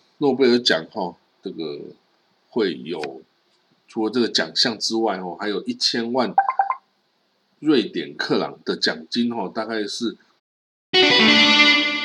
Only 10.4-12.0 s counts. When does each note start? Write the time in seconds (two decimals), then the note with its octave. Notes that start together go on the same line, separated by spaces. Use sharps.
10.94 F#4
11.03 D4
11.11 B4
11.19 A3
11.28 D4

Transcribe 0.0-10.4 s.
诺贝尔奖哈，这个会有。除了这个奖项之外，哦，还有一千万瑞典克朗的奖金，哈，大概是